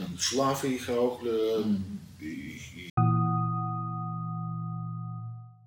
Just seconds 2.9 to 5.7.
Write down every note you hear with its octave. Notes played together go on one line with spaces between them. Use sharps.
A#2 E3 F#5 D#6